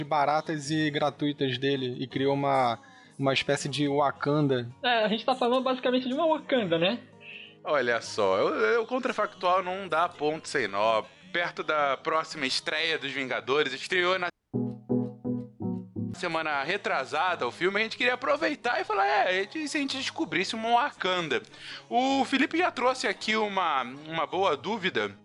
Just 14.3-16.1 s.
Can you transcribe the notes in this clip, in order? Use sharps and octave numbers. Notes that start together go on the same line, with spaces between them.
B2 G#3 B3
B2 G#3 B3
B2 G#3 B3
A2 F#3 B3
A2 F#3 B3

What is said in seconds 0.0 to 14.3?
baratas e gratuitas dele e criou uma uma espécie de Wakanda. É, a gente tá falando basicamente de uma Wakanda, né? Olha só, o contrafactual não dá ponto sem nó perto da próxima estreia dos Vingadores, estreou na